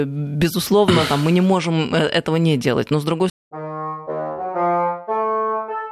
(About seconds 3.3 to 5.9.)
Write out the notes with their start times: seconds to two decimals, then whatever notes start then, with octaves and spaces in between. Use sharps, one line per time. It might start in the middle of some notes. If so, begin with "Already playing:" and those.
3.53 D#3
4.07 D#2
4.38 F#3
4.54 F3
5.08 A3
5.69 A4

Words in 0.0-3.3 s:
безусловно, там, мы не можем э, этого не делать. Но, с другой